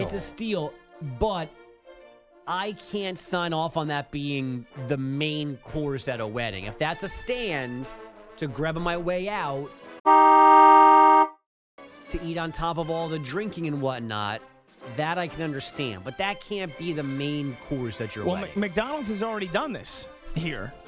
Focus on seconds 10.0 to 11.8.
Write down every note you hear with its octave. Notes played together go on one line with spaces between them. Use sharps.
D#4 G4